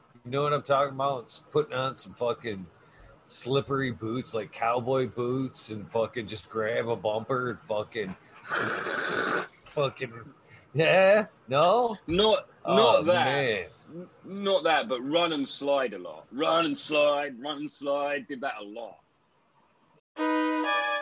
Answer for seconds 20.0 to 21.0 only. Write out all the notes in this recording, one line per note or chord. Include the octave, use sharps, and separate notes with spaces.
D#4 B4
D5 G#5